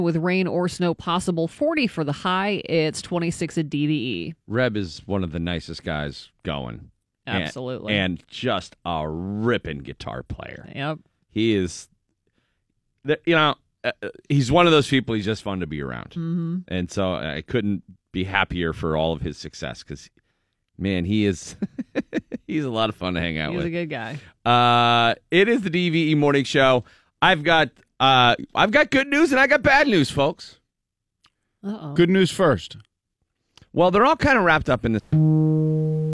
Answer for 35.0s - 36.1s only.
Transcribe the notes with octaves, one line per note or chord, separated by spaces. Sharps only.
D#3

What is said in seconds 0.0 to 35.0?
with rain or snow possible. 40 for the high. It's 26 at DVE. Reb is one of the nicest guys going. Absolutely. And, just a ripping guitar player. Yep. He is, you know, uh, uh, he's one of those people he's just fun to be around. Mm-hmm. And so I couldn't be happier for all of his success because, man, he is, he's a lot of fun to hang out He's with. He's a good guy. Uh, it is the DVE morning show. I've got uh, I've got good news and I got bad news, folks. Uh oh. Good news first. Well, they're all kind of wrapped up in the